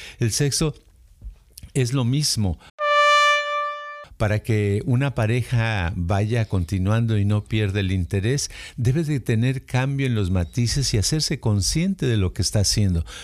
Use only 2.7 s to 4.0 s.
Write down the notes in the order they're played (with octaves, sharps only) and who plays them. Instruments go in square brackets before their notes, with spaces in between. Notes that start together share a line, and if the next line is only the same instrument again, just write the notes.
[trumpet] D5